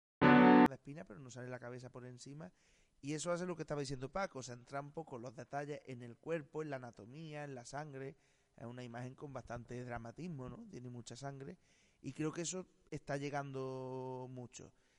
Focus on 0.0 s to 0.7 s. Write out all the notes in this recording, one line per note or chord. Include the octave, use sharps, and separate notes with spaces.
D3 F#3 B3 D4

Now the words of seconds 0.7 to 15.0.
de espinas pero no sale la cabeza por encima y eso hace lo que estaba diciendo Paco, centrar un poco los detalles en el cuerpo, en la anatomía, en la sangre. Es una imagen con bastante dramatismo, ¿no? Tiene mucha sangre. Y creo que eso está llegando mucho.